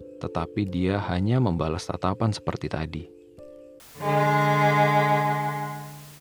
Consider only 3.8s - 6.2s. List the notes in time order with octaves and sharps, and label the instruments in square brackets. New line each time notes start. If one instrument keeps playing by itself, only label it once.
[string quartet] D3 G#3